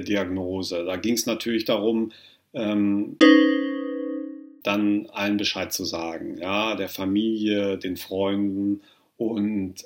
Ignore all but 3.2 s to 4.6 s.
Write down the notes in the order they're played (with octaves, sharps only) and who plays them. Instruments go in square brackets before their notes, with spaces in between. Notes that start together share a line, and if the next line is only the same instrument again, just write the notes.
[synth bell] C#4 D#4 B4 C5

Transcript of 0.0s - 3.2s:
Diagnose. Da ging es natürlich darum, ähm,